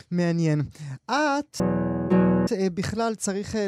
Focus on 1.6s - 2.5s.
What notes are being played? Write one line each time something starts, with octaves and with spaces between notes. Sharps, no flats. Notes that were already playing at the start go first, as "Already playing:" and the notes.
Already playing: E2 B2 F#3
E2 B2 F#3